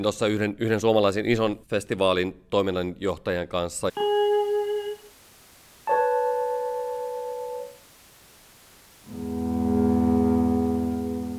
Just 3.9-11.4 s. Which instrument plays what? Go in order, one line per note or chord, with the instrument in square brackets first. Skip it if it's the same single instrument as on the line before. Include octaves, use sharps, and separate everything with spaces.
[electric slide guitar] G#4
[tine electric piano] B4 C#5 A5
[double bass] E2 G#2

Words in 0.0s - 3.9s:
tuossa yhden, yhden suomalaisen ison festivaalin toiminnanjohtajan kanssa